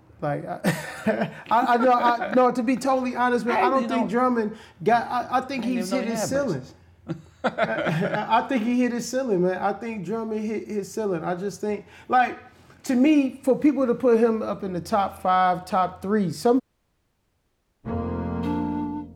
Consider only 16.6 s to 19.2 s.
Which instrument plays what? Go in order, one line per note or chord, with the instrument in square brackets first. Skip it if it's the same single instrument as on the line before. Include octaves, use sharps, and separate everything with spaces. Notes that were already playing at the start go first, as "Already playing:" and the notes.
[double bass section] F1 F2 A#3
[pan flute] D4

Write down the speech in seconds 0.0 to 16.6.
Like I, I, I know, I, no. To be totally honest, man, I, I don't think know- Drummond got. I, I think he's hit he his ceiling. I I think he hit his ceiling, man. I think Drummond hit his ceiling. I just think, like, to me, for people to put him up in the top five, top three, some